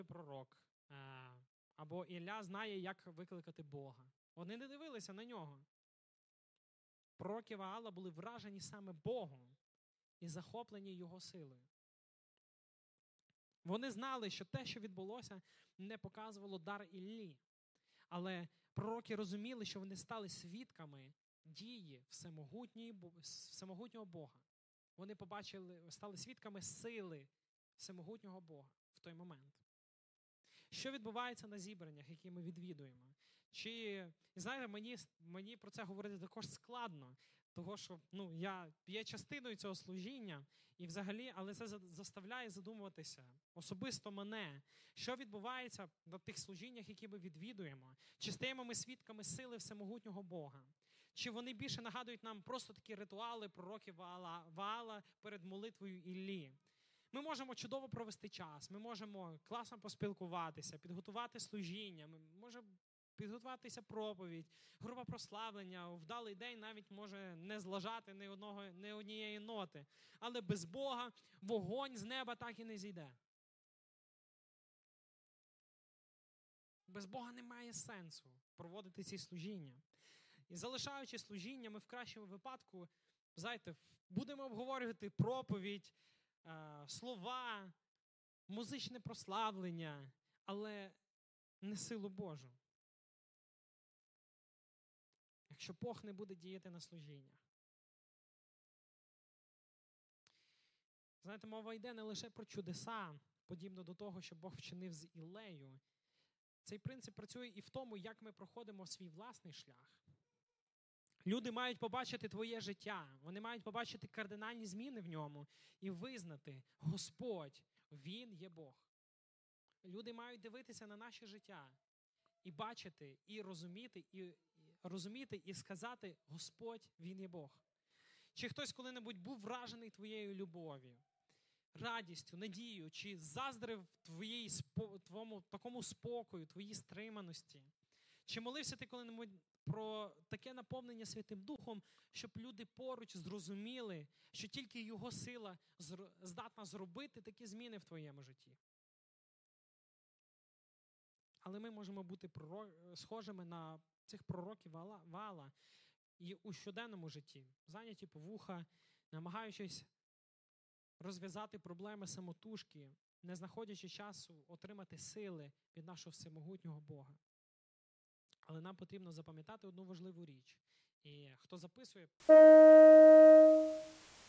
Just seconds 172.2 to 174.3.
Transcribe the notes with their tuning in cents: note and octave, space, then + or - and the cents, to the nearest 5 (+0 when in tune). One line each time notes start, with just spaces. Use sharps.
D#4 +10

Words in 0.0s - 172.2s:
пророк, або Ілля знає, як викликати Бога. Вони не дивилися на нього. Пророки Ваала були вражені саме Богом і захоплені Його силою. Вони знали, що те, що відбулося, не показувало дар Іллі. Але пророки розуміли, що вони стали свідками дії всемогутнього Бога. Вони побачили, стали свідками сили всемогутнього Бога в той момент. Що відбувається на зібраннях, які ми відвідуємо? Чи знаєте, мені мені про це говорити також складно, того що ну, я є частиною цього служіння, і взагалі, але це заставляє задумуватися особисто мене, що відбувається на тих служіннях, які ми відвідуємо, чи стаємо ми свідками сили всемогутнього Бога, чи вони більше нагадують нам просто такі ритуали пророків Ваала, Ваала перед молитвою Іллі. Ми можемо чудово провести час, ми можемо класно поспілкуватися, підготувати служіння, ми можемо підготуватися проповідь, група прославлення, вдалий день навіть може не злажати ні одного, ні однієї ноти. Але без Бога вогонь з неба так і не зійде. Без Бога немає сенсу проводити ці служіння. І залишаючи служіння, ми в кращому випадку, знаєте, будемо обговорювати проповідь, е, слова, музичне прославлення, але не силу Божу якщо Бог не буде діяти на служіннях. Знаєте, мова йде не лише про чудеса, подібно до того, що Бог вчинив з Ілею. Цей принцип працює і в тому, як ми проходимо свій власний шлях. Люди мають побачити твоє життя, вони мають побачити кардинальні зміни в ньому і визнати, Господь, Він є Бог. Люди мають дивитися на наше життя і бачити, і розуміти, і розуміти, і сказати: Господь, Він є Бог. Чи хтось коли-небудь був вражений твоєю любов'ю, радістю, надією, чи заздрив твоїй, твоєму такому спокою, твоїй стриманості? Чи молився ти коли-небудь про таке наповнення Святим Духом, щоб люди поруч зрозуміли, що тільки Його сила здатна зробити такі зміни в твоєму житті? Але ми можемо бути схожими на цих пророків вала, і у щоденному житті, зайняті по вуха, намагаючись розв'язати проблеми самотужки, не знаходячи часу отримати сили від нашого всемогутнього Бога. Але нам потрібно запам'ятати одну важливу річ. І хто записує,